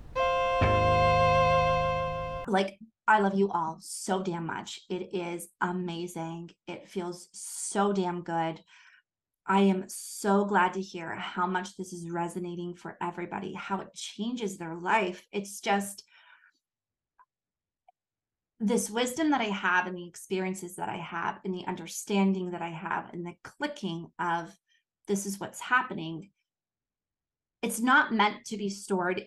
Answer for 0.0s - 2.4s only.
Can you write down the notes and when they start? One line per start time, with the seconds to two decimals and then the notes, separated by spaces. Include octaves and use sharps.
0.15 C5 F5
0.61 G#1 D#2 G#2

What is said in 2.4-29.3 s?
like I love you all so damn much. It is amazing. It feels so damn good. I am so glad to hear how much this is resonating for everybody, how it changes their life. It's just this wisdom that I have and the experiences that I have and the understanding that I have and the clicking of this is what's happening. It's not meant to be stored